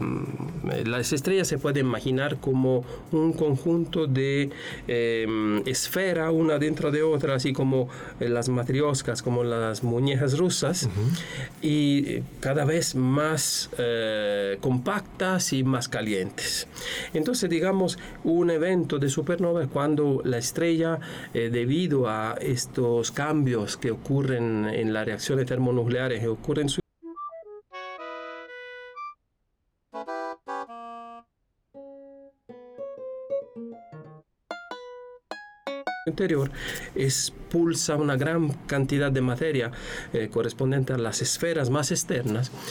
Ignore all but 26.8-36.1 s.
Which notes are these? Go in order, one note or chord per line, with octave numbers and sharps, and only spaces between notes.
E4
D6
E5
G#4
F#4 C#5
E4 B4 D#5
B4
D6
A3 C#4 B4
E4 G4 B4
C#4 G4 B4 C#5
A#3
C#4
B3
C#5
C5
C#5
B4
A#3
F5
D#3
D#3
F5
B4
G#5
C#4
F#5